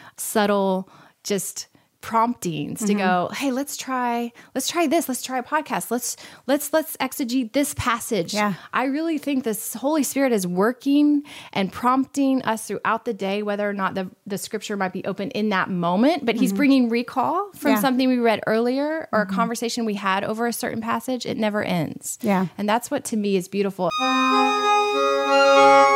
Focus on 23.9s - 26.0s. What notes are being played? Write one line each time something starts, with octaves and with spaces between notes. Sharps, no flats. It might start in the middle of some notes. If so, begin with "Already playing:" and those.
Already playing: D#6
C4
G#4
G#4
C#4
C#4
F6
D#6
G#4 C#6